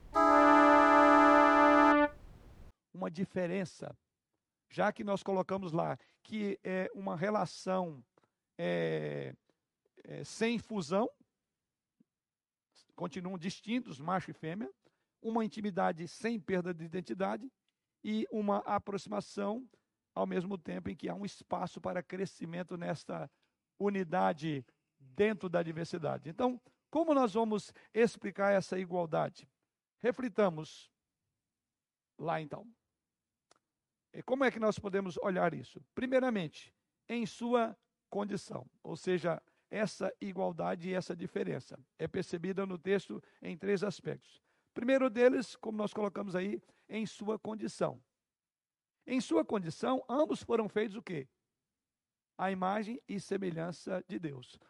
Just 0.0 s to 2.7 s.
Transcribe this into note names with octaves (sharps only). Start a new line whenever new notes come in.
D4 E4 G#4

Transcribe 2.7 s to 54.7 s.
uma diferença, já que nós colocamos lá que é uma relação é, é, sem fusão, continuam distintos, macho e fêmea, uma intimidade sem perda de identidade e uma aproximação, ao mesmo tempo em que há um espaço para crescimento nesta unidade dentro da diversidade. Então, como nós vamos explicar essa igualdade? Reflitamos lá então. E como é que nós podemos olhar isso? Primeiramente, em sua condição, ou seja, essa igualdade e essa diferença? É percebida no texto em três aspectos. Primeiro deles, como nós colocamos aí, em sua condição. Em sua condição, ambos foram feitos o quê? A imagem e semelhança de Deus.